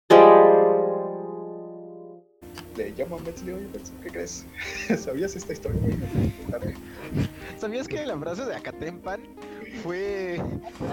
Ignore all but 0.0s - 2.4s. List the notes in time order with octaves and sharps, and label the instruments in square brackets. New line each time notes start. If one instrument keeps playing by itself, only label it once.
[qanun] F3 G3 G#3 D5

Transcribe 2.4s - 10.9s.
le llamo a Metz y le digo, oye Metz, ¿qué crees? ¿Sabías esta historia? Oye, no te contaré". ¿Sabías que el abrazo de Acatempan fue,